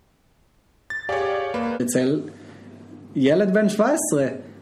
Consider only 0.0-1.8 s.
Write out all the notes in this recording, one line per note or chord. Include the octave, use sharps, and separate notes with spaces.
A6
G4 G#4 C#5 D5 F5
A#3 B4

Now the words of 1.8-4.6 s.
אצל ילד בן 17,